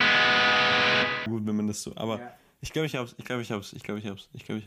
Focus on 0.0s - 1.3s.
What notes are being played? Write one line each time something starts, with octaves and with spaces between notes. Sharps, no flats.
G#3 B3